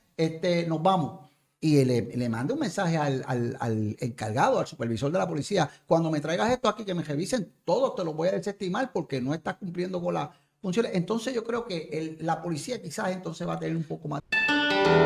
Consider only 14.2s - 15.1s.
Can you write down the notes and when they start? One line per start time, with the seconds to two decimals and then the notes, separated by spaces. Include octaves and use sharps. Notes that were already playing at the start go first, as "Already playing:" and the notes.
14.32 A5
14.48 D4
14.70 G3
14.85 E2